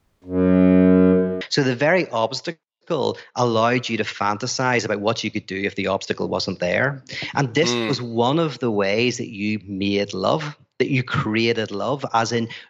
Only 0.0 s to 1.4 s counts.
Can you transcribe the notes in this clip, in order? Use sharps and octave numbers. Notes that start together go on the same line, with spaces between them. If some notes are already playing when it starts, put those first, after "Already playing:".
F#2